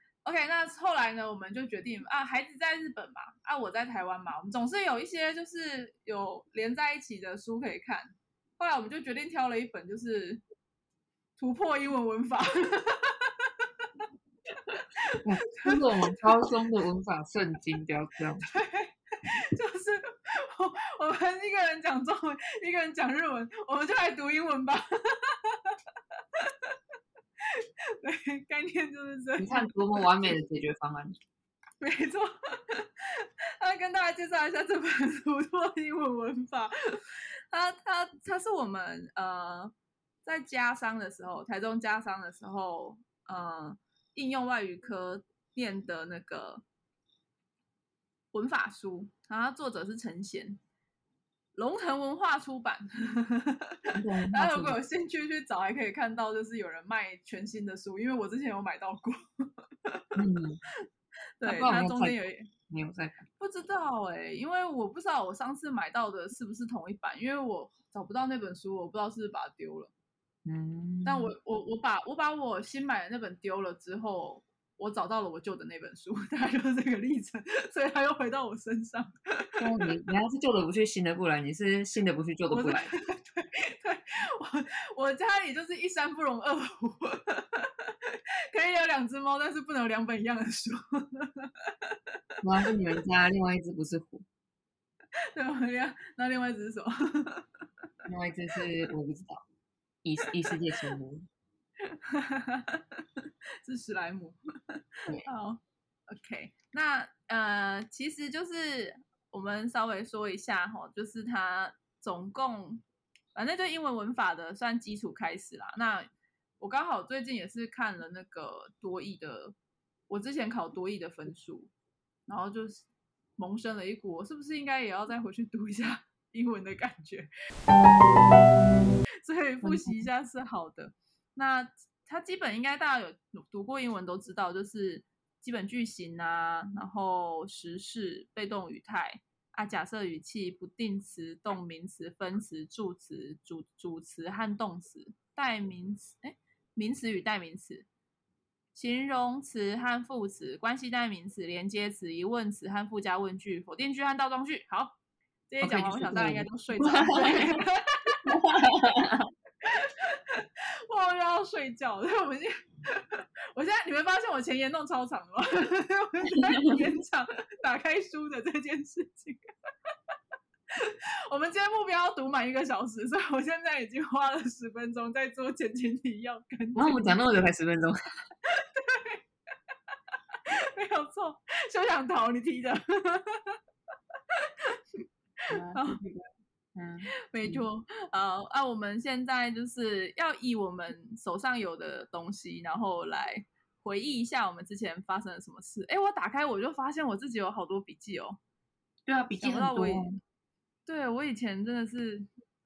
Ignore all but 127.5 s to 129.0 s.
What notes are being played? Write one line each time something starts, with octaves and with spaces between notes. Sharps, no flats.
G3 G5 A5
G#5 A#5
B2 A#5 C6
A5 B5
B2 E5 F#5
C2